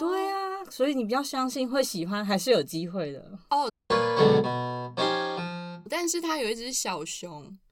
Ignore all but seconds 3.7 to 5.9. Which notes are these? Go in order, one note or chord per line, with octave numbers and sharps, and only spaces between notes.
A#2 F4 B4 C#5 B5 C#6
C#2 B2 D3 F#3 C#4 C#6
B2
F3 C#4 D#4 G4 G#5 C6
F3